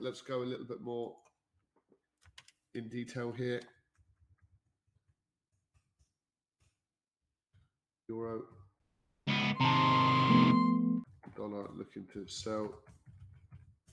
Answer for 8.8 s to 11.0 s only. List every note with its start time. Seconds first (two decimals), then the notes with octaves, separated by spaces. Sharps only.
9.27 C#2 B3
9.61 C3 D#3 A5 A#5 C6
10.28 F3 A3 B3